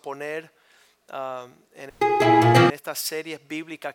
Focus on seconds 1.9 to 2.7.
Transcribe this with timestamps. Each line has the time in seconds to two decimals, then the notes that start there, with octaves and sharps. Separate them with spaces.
2.01 G#4
2.20 A#2 E4 G#4
2.42 A#2
2.54 E3 F3 C4